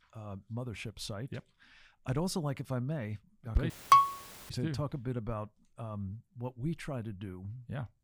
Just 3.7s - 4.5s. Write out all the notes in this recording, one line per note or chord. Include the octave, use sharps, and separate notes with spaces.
C#6